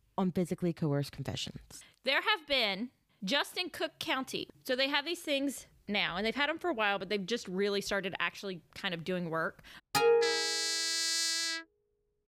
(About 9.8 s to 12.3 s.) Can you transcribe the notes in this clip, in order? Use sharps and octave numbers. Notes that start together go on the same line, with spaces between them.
G#4 A#4 G#5
E4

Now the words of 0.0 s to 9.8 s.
on physically coerced confessions. There have been just in Cook County. So they have these things now, and they've had them for a while, but they've just really started actually kind of doing work